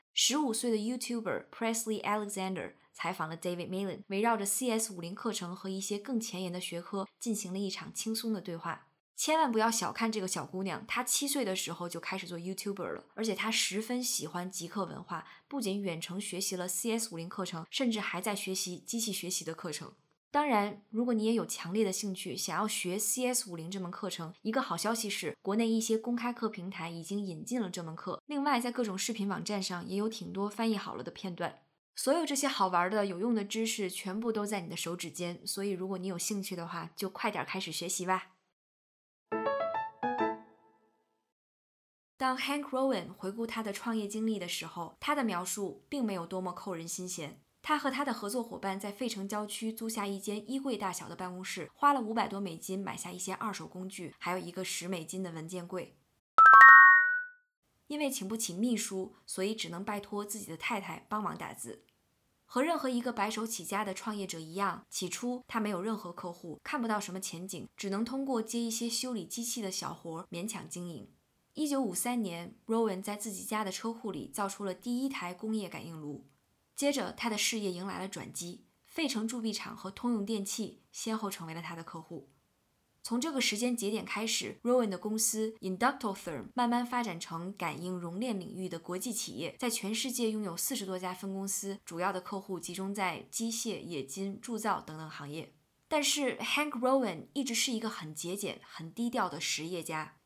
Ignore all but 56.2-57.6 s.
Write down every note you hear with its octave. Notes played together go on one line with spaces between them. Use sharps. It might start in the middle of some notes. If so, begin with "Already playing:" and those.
E6
G6
C#6
A#6
F#6